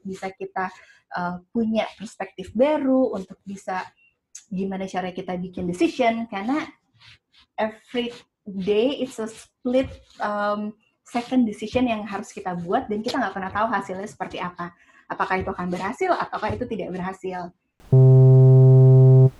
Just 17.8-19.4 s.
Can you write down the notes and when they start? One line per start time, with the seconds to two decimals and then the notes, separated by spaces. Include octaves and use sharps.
17.92 C3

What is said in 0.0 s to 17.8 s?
bisa kita uh, punya perspektif baru, untuk bisa gimana cara kita bikin decision karena every day it's a split um, second decision yang harus kita buat dan kita nggak pernah tahu hasilnya seperti apa. Apakah itu akan berhasil ataukah itu tidak berhasil.